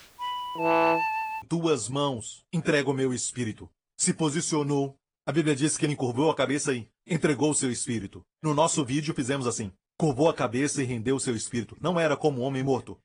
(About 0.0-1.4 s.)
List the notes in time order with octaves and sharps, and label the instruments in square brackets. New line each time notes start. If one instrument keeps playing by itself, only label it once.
[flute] B5
[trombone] E3 [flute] A5